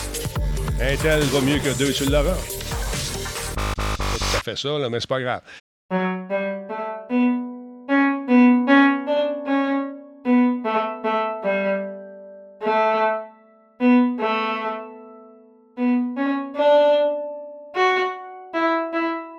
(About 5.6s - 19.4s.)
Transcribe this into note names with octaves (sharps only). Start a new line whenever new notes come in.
F#3
G3
A3
B3
C#4
B3
C#4
D4
C#4
B3
A3
A3
G3
A3
B3
A3
B3
C#4
D4
F#4
E4
E4